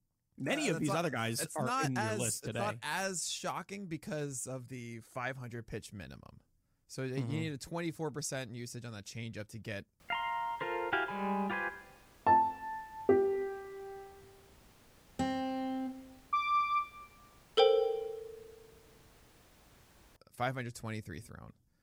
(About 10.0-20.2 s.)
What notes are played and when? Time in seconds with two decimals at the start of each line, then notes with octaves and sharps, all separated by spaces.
10.10 F5 A#5 C6
10.61 F4 A4 A#4 C5
10.93 E4 F#4 G4 F5 G#5
11.08 G3 G#3 G#5 B5
11.50 F4 G4 B4 C5 G#5
12.27 A5
13.09 G4
15.19 C4
16.33 D6
17.57 A4 A#4 C5 G5